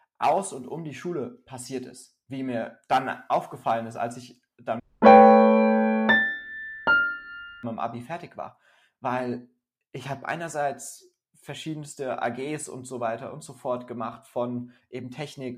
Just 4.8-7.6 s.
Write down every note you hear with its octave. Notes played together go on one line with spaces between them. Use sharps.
A3 B4 C#5 G5
A6
F6